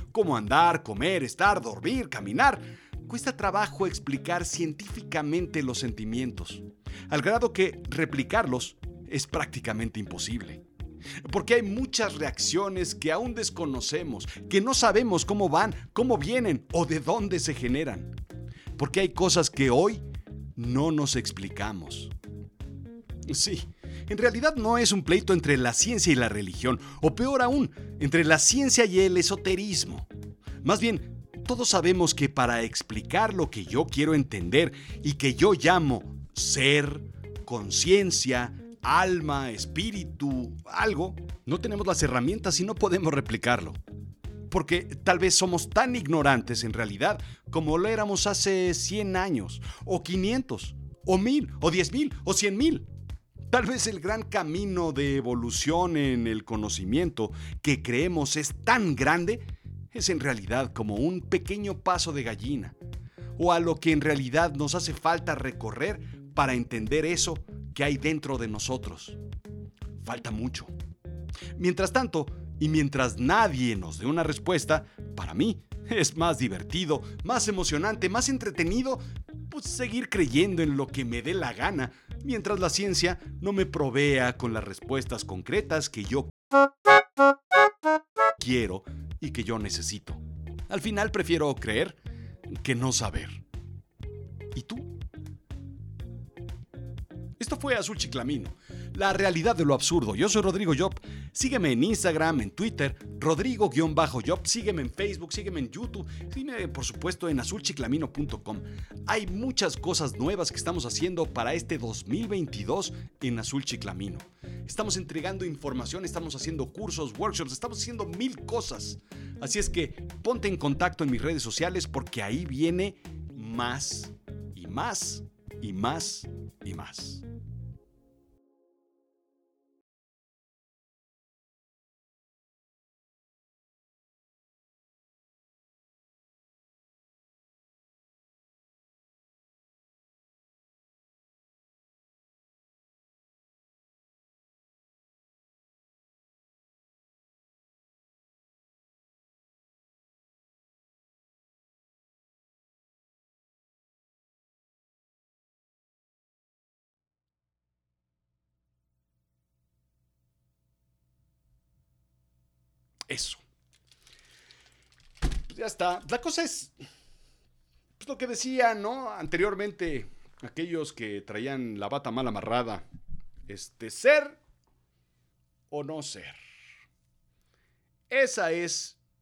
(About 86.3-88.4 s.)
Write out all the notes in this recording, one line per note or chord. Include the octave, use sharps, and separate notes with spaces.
C#4
G#4 C#5 F#5
C#4
G#4 C#5 F#5
D#4
A4 C#5 E5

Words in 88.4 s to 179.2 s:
quiero y que yo necesito. Al final prefiero creer que no saber. ¿Y tú? Esto fue Azul Chiclamino la realidad de lo absurdo. Yo soy Rodrigo Job. Sígueme en Instagram, en Twitter, Rodrigo-Job. Sígueme en Facebook, sígueme en YouTube. Sígueme, por supuesto, en azulchiclamino.com. Hay muchas cosas nuevas que estamos haciendo para este 2022 en Azul Chiclamino. Estamos entregando información, estamos haciendo cursos, workshops, estamos haciendo mil cosas. Así es que ponte en contacto en mis redes sociales porque ahí viene más y más y más y más. Eso. Pues ya está. La cosa es pues lo que decía, ¿no? Anteriormente, aquellos que traían la bata mal amarrada. Este, ser o no ser. Esa es